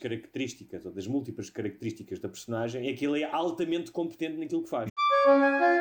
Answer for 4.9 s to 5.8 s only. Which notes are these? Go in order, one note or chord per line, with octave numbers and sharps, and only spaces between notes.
D6
C#5
C#4
G#5
F4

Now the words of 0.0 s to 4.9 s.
características, ou das múltiplas características da personagem, é que ele é altamente competente naquilo que faz.